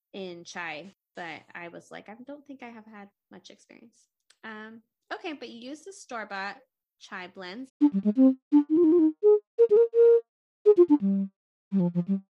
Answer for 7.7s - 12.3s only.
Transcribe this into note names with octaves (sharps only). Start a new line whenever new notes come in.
D4
G3
G#3
C4
D4
D#4
F4
D#4
F4
D#4
G#4
A#4
G#4
A#4
A#4
G#4
F4
D4
G3
G3
F3
F3
G3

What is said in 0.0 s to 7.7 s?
in chai, but I was like, I don't think I have had much experience. Um, okay, but you use the store bought chai blends.